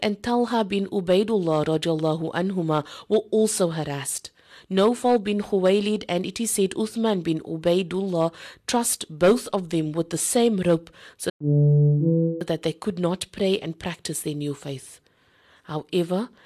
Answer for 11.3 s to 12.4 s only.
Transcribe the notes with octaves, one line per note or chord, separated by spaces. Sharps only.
D3
E3